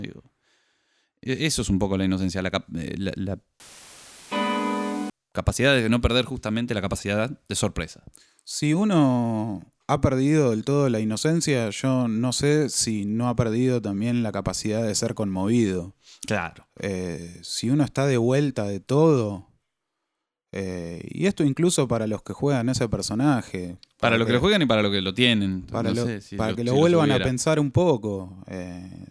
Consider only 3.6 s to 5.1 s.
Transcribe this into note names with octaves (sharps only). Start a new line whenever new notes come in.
G#3 A#3 B3 D4 B4